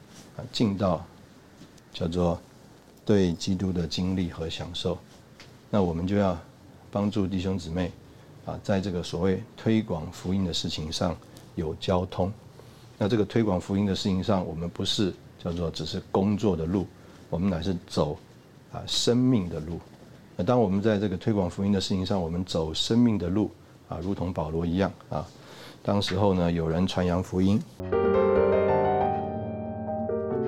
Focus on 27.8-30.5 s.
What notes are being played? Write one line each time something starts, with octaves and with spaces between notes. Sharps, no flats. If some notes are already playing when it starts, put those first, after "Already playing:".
Already playing: F#2
G4 A#4
G3 A#4
A4 C5
F#2 A#4 D5
C5 D#5
D3 F#5 A5
F#5 A5
A2 D#5 G5
A2
A2
D#5 G5
A3
G4 A#4
C3 F#4 A4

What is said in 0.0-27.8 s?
啊进到叫做对基督的经历和享受，那我们就要帮助弟兄姊妹啊在这个所谓推广福音的事情上有交通。那这个推广福音的事情上，我们不是叫做只是工作的路。我们乃是走啊生命的路。那当我们在这个推广福音的事情上，我们走生命的路啊，如同保罗一样啊。当时候呢，有人传扬福音、